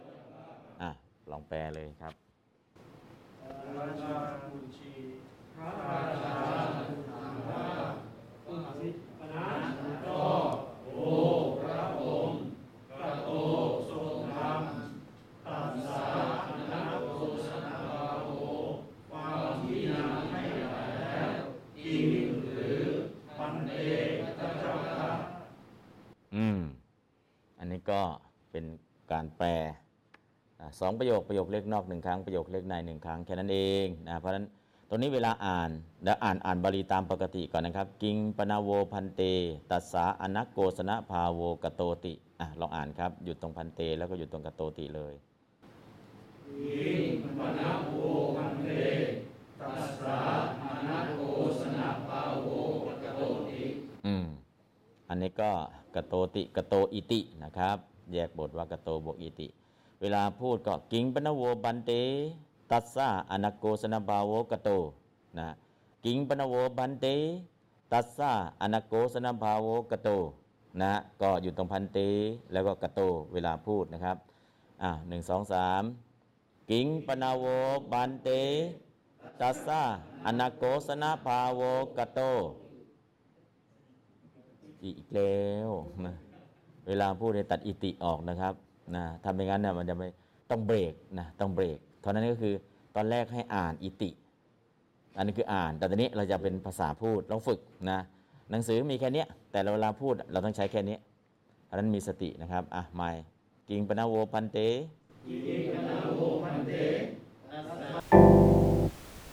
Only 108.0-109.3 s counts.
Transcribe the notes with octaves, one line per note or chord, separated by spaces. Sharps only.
G1 E3 F3 G3 A5